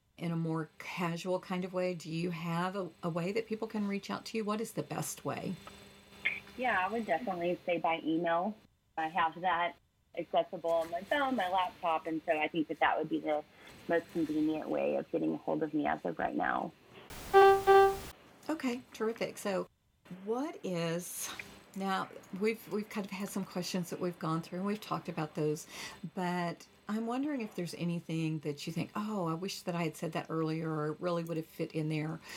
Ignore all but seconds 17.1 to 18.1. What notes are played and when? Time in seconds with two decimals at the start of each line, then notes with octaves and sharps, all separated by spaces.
17.34 G4
17.67 G4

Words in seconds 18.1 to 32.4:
Okay, terrific. So, what is now we've we've kind of had some questions that we've gone through and we've talked about those, but I'm wondering if there's anything that you think, oh, I wish that I had said that earlier or really would have fit in there.